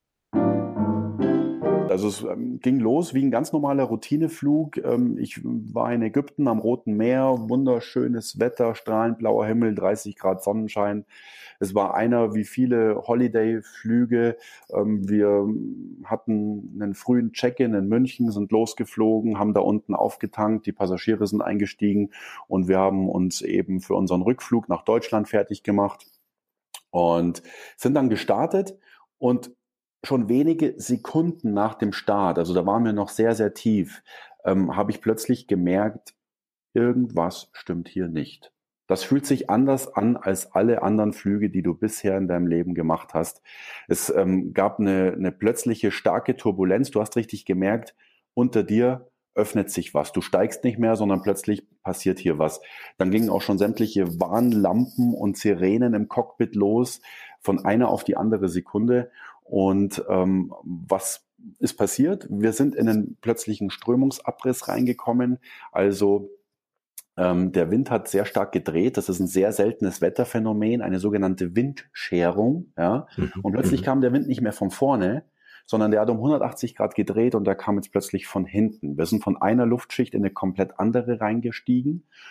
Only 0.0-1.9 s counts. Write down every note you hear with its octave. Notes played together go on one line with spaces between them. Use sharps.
A2 F#3 B3 D4 F4
G#2 E3 A3
D3 G3 C4 E4
D#3 F#3 A#3 D#4 G4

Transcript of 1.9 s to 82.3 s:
Also es ähm, ging los wie ein ganz normaler Routineflug. Ähm, ich war in Ägypten am Roten Meer, wunderschönes Wetter, strahlend blauer Himmel, 30 Grad Sonnenschein. Es war einer wie viele Holiday-Flüge. Ähm, wir hatten einen frühen Check-in in München, sind losgeflogen, haben da unten aufgetankt, die Passagiere sind eingestiegen und wir haben uns eben für unseren Rückflug nach Deutschland fertig gemacht und sind dann gestartet und schon wenige Sekunden nach dem Start, also da waren wir noch sehr, sehr tief, ähm, habe ich plötzlich gemerkt, irgendwas stimmt hier nicht. Das fühlt sich anders an als alle anderen Flüge, die du bisher in deinem Leben gemacht hast. Es ähm, gab eine, eine plötzliche starke Turbulenz. Du hast richtig gemerkt, unter dir öffnet sich was. Du steigst nicht mehr, sondern plötzlich passiert hier was. Dann gingen auch schon sämtliche Warnlampen und Sirenen im Cockpit los, von einer auf die andere Sekunde. Und ähm, was ist passiert? Wir sind in einen plötzlichen Strömungsabriss reingekommen. Also ähm, der Wind hat sehr stark gedreht. Das ist ein sehr seltenes Wetterphänomen, eine sogenannte Windscherung. Ja? Mhm. Und plötzlich mhm. kam der Wind nicht mehr von vorne, sondern der hat um 180 Grad gedreht und der kam jetzt plötzlich von hinten. Wir sind von einer Luftschicht in eine komplett andere reingestiegen